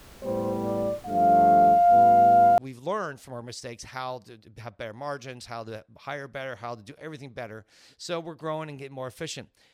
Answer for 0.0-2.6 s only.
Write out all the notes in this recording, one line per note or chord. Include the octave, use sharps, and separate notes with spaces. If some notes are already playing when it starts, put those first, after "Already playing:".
A2 G3 B3 C5
D5
G2 F3 A3 F5
A2 G3 B3